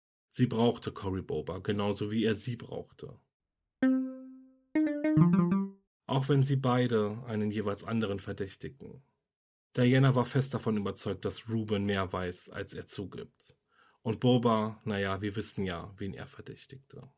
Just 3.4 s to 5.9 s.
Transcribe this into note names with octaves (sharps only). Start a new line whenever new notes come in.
C4
D#4
D4
D#4
D#3
F3
G3
F3
G3